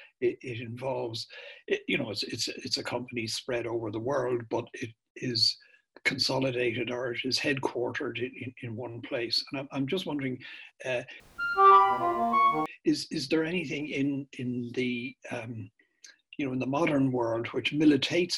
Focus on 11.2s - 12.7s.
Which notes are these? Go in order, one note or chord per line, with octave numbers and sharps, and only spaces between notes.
F6
G4
B5
B2
F4
A#3
C#6
D#3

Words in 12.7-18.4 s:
is is there anything in in the um, you know in the modern world which militates